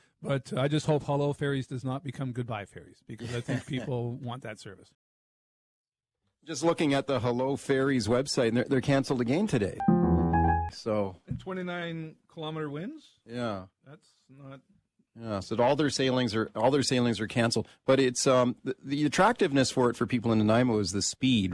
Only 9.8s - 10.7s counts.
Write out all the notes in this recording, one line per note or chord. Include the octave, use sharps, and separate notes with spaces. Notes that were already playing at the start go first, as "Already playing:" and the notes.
Already playing: G5
F3
E2
E2
E2 G#5
G5
G#5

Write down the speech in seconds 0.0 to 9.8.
But I just hope Hullo Ferries does not become Goodbye Ferries because I think people want that service. Just looking at the Hullo Ferries website, and they're, they're canceled again today.